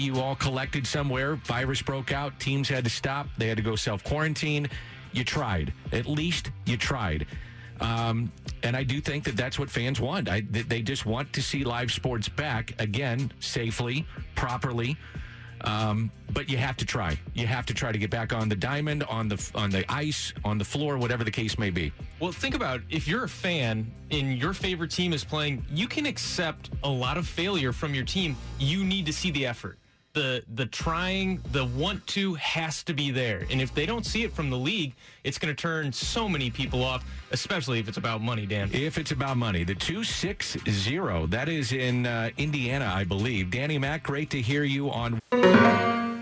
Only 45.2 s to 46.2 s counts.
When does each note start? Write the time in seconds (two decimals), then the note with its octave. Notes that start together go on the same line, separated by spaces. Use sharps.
45.32 B3
45.43 F#3
45.54 G#2
45.65 A#3